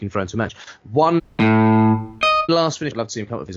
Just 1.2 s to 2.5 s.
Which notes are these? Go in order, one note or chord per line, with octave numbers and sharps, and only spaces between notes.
A2
D#5